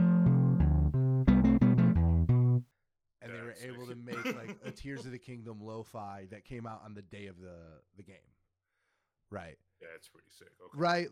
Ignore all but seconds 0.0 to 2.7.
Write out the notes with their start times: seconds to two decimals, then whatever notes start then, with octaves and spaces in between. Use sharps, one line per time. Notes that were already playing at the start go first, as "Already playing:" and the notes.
Already playing: F3 A3
0.26 C3
0.60 D2
0.94 C3
1.28 C2 G3 B3
1.44 A3 C4
1.61 B2 G3 B3
1.78 F3 A3
1.95 E2
2.29 B2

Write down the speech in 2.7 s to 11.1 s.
And they were able to make like a Tears of the Kingdom lo-fi that came out on the day of the the game. Right. Yeah, it's pretty sick. Okay. Right?